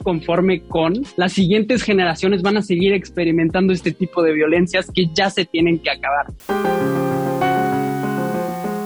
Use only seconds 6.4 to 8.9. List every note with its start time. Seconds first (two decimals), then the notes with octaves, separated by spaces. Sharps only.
6.49 G#3 G4 G5
6.64 F3 G4 G5
6.80 C#3
6.95 F3
7.11 C#3
7.26 F3
7.41 C#3 F#4 F#5
7.57 G#3
7.72 C#3
7.87 C#3
8.03 G#3
8.18 F3
8.34 F3
8.48 F3
8.64 G#3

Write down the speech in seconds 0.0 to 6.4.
conforme con, las siguientes generaciones van a seguir experimentando este tipo de violencias que ya se tienen que acabar.